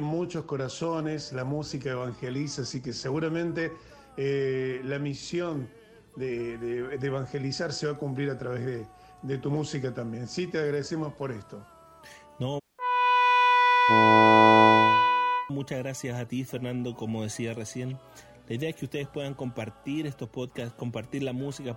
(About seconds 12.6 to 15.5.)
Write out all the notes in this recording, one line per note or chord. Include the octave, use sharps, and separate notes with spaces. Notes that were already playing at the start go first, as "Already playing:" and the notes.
B4
A2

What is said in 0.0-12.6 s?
muchos corazones, la música evangeliza, así que seguramente eh, la misión de, evangelizar se va a cumplir a través de, de, tu música también. Sí, te agradecemos por esto. No,